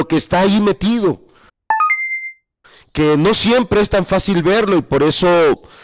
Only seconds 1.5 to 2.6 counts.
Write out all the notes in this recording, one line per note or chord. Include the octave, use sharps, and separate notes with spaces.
A5
D#6
C7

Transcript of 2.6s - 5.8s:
que no siempre es tan fácil verlo y por eso